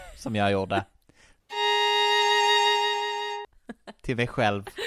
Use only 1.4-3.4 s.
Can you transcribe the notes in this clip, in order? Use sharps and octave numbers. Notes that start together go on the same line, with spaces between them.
G#4 A#5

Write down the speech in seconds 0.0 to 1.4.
som jag gjorde.